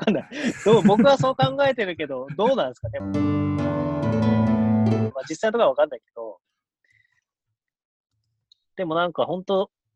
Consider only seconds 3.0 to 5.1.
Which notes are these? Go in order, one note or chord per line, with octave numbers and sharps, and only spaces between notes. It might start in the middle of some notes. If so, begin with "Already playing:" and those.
Already playing: G2
D3
E2
A2 B4
A4
B3 B4
A2
G4
A3 A4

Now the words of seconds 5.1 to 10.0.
まあ実際とかはわかんないけど。でもなんか本当、